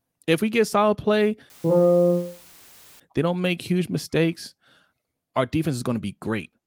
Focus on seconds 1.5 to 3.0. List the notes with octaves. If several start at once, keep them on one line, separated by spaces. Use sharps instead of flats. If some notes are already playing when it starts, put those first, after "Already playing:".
E3
F3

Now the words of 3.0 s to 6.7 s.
they don't make huge mistakes. Our defense is going to be great